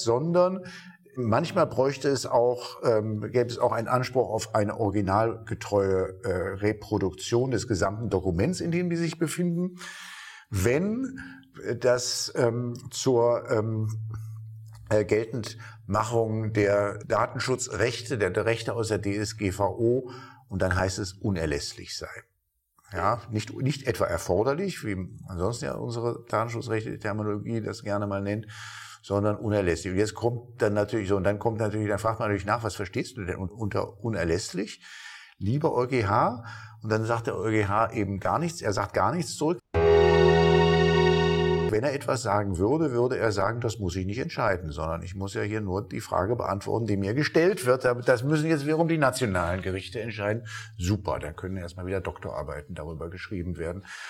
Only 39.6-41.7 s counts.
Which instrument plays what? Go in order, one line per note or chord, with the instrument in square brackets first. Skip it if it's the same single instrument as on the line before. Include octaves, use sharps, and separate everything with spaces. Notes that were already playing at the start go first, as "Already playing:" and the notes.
[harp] E2 [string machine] F#4 A#5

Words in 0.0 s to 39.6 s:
sondern Manchmal bräuchte es auch, ähm, gäbe es auch einen Anspruch auf eine originalgetreue äh, Reproduktion des gesamten Dokuments, in dem die sich befinden, wenn das ähm, zur ähm, äh, Geltendmachung der Datenschutzrechte, der, Rechte aus der DSGVO und dann heißt es unerlässlich sei. Ja, nicht, nicht etwa erforderlich, wie ansonsten ja unsere Datenschutzrechte Terminologie das gerne mal nennt, sondern unerlässlich. Und jetzt kommt dann natürlich so, und dann kommt natürlich, dann fragt man natürlich nach, was verstehst du denn unter unerlässlich? Lieber EuGH, und dann sagt der EuGH eben gar nichts, er sagt gar nichts zurück.